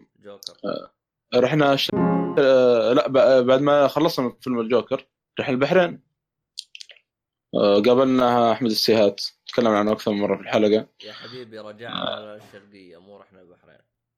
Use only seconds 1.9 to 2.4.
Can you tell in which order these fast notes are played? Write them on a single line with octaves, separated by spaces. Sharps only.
G#3 F3 C#4